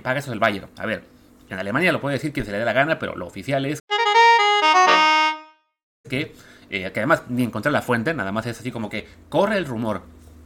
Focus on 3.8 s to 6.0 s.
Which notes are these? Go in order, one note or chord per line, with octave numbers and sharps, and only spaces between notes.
G#4
A#4
G#4
A#4
G#4
D#4
F#4
F#3 A#3 D#4